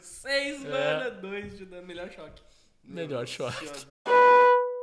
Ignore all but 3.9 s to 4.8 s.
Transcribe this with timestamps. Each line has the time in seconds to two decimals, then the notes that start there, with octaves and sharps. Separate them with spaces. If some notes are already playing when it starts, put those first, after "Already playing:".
4.08 B4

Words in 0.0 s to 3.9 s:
Seis É. mana, dois de dano, melhor choque. Melhor shot.